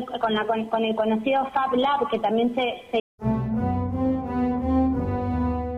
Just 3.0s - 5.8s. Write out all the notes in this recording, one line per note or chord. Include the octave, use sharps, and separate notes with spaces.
C2 B2 A3
F#1 F#2 B3
D#2 C4
D#2 B3
D#2 C4
G1 F#2 B3
D#2